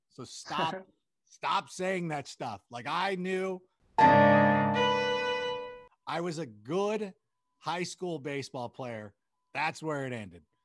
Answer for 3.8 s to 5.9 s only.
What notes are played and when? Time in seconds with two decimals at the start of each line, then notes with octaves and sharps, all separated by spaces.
3.98 G#2 C#3 A#3 D4 A5
4.74 B4